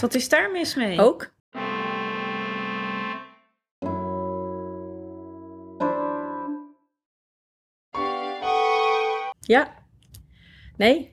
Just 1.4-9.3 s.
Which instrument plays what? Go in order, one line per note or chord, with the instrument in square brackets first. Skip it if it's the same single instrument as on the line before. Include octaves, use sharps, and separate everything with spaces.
[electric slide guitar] G2 C3 B3 [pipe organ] A3 C4
[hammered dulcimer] F#2 E4
D4 E4 C5 D5
[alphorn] B3 [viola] D4 G4 [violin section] F5 [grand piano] C#6
[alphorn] A4 [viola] B4 G5 [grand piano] F#5 [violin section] C#6 D#6